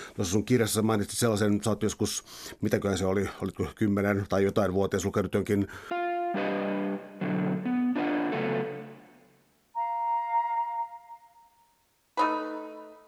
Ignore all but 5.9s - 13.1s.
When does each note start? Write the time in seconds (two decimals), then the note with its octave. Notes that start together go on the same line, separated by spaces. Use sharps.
5.91 F4 F5
6.34 G3 D4 G4 B4 D#5
7.21 B2 D3 F#3
7.65 B3
7.96 D4 F4 B4 D#5 F#5
8.32 C#3 F#3 A3 B3 F4 A4
9.75 F5 A#5
12.17 A3 D#4 B4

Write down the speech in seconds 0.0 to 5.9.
Tuossa sun kirjassa mainitsit sellaisen, sä oot joskus, mitäköhän se oli, olitko kymmenen tai jotain vuotias lukenut jonkin